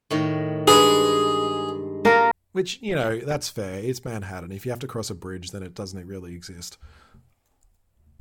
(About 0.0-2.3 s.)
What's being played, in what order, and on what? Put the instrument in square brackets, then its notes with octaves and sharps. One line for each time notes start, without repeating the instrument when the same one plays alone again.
[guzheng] A2 D#3 C#5
[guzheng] G2 G#3 [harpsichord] G#4 [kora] B4
[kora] A#3 A#4 [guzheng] F4 A4 A#5